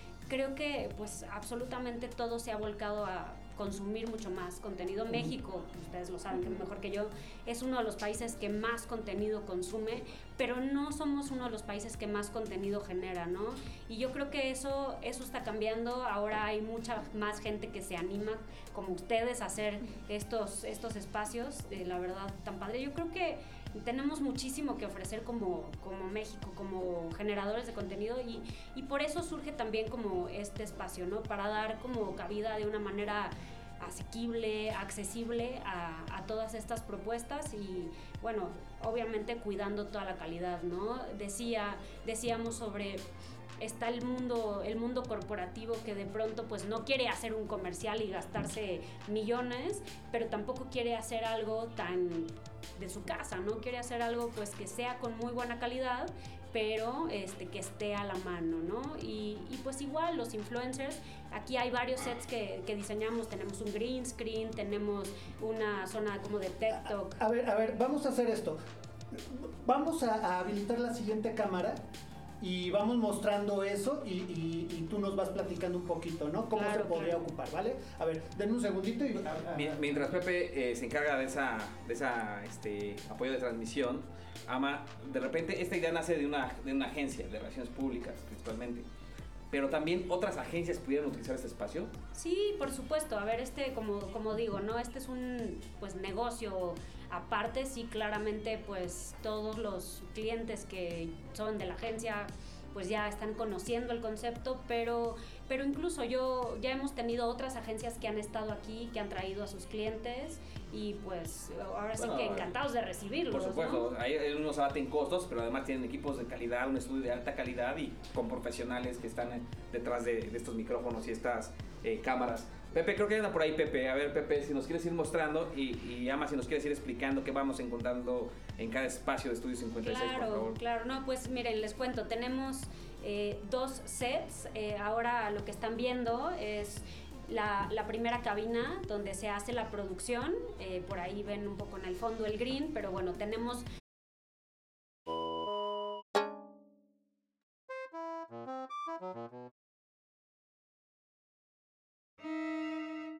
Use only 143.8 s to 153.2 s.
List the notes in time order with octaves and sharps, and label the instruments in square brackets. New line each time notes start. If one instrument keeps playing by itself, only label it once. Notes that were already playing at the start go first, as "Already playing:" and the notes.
[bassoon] E2 [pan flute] B5
[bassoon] G#3
[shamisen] G#3 C#4 D4
[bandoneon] C5
E4
A#2
C4
D6
E4
F#3
A#2
B2
[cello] D#4 E5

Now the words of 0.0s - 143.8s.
creo que pues absolutamente todo se ha volcado a consumir mucho más contenido. México, ustedes lo saben que mejor que yo, es uno de los países que más contenido consume, pero no somos uno de los países que más contenido genera, ¿no? Y yo creo que eso, eso está cambiando. Ahora hay mucha más gente que se anima, como ustedes, a hacer estos, estos espacios, eh, la verdad, tan padre. Yo creo que tenemos muchísimo que ofrecer como, como México, como generadores de contenido y, y por eso surge también como este espacio, ¿no? Para dar como cabida de una manera asequible, accesible a, a, todas estas propuestas y bueno, obviamente cuidando toda la calidad, ¿no? Decía, decíamos sobre está el mundo, el mundo corporativo que de pronto pues no quiere hacer un comercial y gastarse millones, pero tampoco quiere hacer algo tan de su casa, ¿no? Quiere hacer algo pues que sea con muy buena calidad, pero este, que esté a la mano, ¿no? Y, y pues igual los influencers, aquí hay varios sets que, que, diseñamos, tenemos un green screen, tenemos una zona como de TED Talk. A, a ver, a ver, vamos a hacer esto. Vamos a, a habilitar la siguiente cámara y vamos mostrando eso y, y, y, tú nos vas platicando un poquito, ¿no? Cómo claro, se podría claro. ocupar, ¿vale? A ver, denme un segundito y... A, a, Mientras Pepe eh, se encarga de esa, de esa este, apoyo de transmisión, Ama, de repente esta idea nace de una, de una agencia de relaciones públicas principalmente pero también otras agencias pudieran utilizar este espacio? Sí, por supuesto. A ver, este, como, como digo, ¿no? Este es un pues negocio aparte, sí, claramente, pues todos los clientes que son de la agencia pues ya están conociendo el concepto, pero, pero incluso yo ya hemos tenido otras agencias que han estado aquí, que han traído a sus clientes y pues ahora bueno, sí que encantados de recibirlos. Por supuesto, ¿no? ahí unos abaten costos, pero además tienen equipos de calidad, un estudio de alta calidad y con profesionales que están detrás de, de estos micrófonos y estas eh, cámaras. Pepe, creo que anda por ahí Pepe. A ver, Pepe, si nos quieres ir mostrando y, y Ama, si nos quieres ir explicando qué vamos encontrando en cada espacio de Estudio 56, claro, por favor. Claro, no, pues miren, les cuento, tenemos eh, dos sets. Eh, ahora lo que están viendo es la, la, primera cabina donde se hace la producción. Eh, por ahí ven un poco en el fondo el green, pero bueno, tenemos